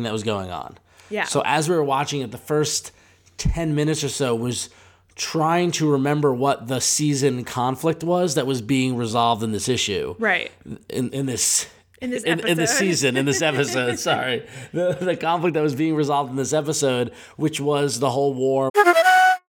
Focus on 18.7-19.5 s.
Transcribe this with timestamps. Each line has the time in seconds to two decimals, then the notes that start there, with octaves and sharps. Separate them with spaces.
18.75 G#4
18.85 F4
18.94 E5
19.04 F#5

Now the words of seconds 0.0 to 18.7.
that was going on. Yeah. So as we were watching it, the first ten minutes or so was trying to remember what the season conflict was that was being resolved in this issue. Right. in, in this In this in, in this season in this episode sorry. The, the conflict that was being resolved in this episode which was the whole war